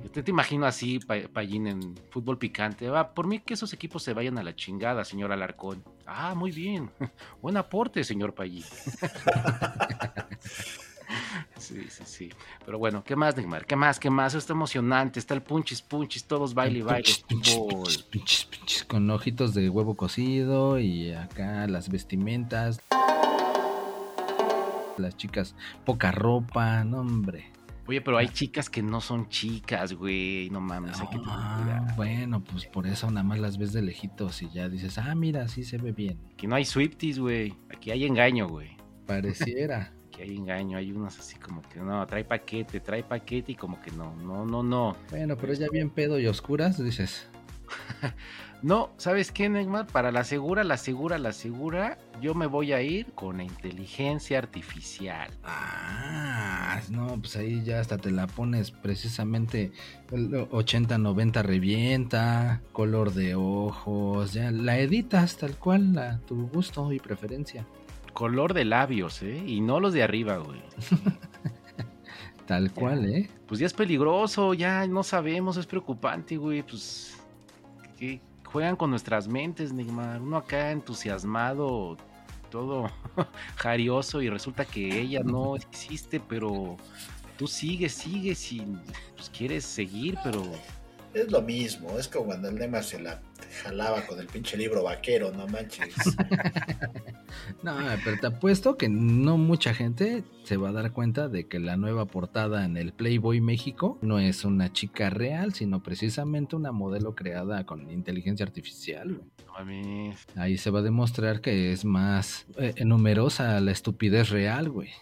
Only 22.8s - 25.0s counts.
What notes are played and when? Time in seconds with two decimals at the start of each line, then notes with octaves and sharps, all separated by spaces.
22.92 C4
23.08 D#4
23.23 D4
23.39 F#3
23.55 G3
24.18 F#3
24.28 G3
24.39 A3
24.50 G3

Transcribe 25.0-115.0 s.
las chicas poca ropa, no hombre. Oye, pero hay chicas que no son chicas, güey. No mames, hay que Ah, bueno, pues por eso nada más las ves de lejitos y ya dices, ah, mira, sí se ve bien. Aquí no hay Swifties, güey. Aquí hay engaño, güey. Pareciera. Aquí hay engaño. Hay unos así como que no, trae paquete, trae paquete y como que no, no, no, no. bueno, pero ya bien pedo y oscuras, dices. No, ¿sabes qué, Neymar? Para la segura, la segura, la segura, yo me voy a ir con la inteligencia artificial. Ah, no, pues ahí ya hasta te la pones precisamente el 80-90 revienta, color de ojos, ya la editas tal cual a tu gusto y preferencia. Color de labios, ¿eh? Y no los de arriba, güey. Tal cual, ¿eh? Pues ya es peligroso, ya no sabemos, es preocupante, güey. Pues que juegan con nuestras mentes, Neymar. Uno acá entusiasmado, todo jarioso y resulta que ella no existe, pero tú sigues, sigues y pues quieres seguir, pero Es lo mismo, es como cuando el Neymar se la jalaba con el pinche libro vaquero, no manches. No, pero te apuesto que no mucha gente se va a dar cuenta de que la nueva portada en el Playboy México no es una chica real, sino precisamente una modelo creada con inteligencia artificial. güey. Ahí se va a demostrar que es más eh, numerosa la estupidez real, güey.